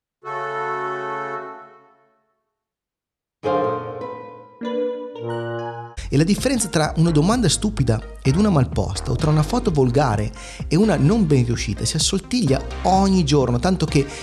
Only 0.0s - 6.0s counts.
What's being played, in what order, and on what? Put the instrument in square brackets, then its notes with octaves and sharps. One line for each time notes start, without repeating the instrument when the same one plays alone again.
[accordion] C#3 A3 F#4 A4
[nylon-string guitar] F#2 D3 G#4 A#4 C5 F5
A#2
B4
[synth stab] A#3 D4 B4
[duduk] A#2 [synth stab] A#4
[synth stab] A#5 F#6
G#5